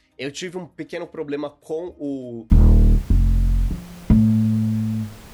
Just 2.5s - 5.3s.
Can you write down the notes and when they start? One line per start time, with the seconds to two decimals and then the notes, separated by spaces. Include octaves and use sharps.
2.51 D#1
3.10 F1
3.71 F3
4.10 A2